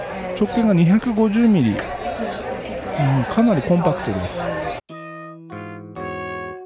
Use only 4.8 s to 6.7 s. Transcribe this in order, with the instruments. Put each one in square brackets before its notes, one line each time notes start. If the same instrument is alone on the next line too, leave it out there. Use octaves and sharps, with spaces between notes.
[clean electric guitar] E3 [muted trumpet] D#5
[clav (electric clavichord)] G#2 F#4 [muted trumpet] F4
[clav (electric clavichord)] E2 G#2 [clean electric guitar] F#4 [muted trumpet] C#5